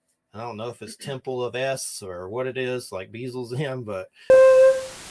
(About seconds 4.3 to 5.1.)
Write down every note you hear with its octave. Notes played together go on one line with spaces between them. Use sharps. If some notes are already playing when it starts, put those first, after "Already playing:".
Already playing: C5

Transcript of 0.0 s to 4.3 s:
I don't know if it's Temple of S or what it is, like Beasel's in, but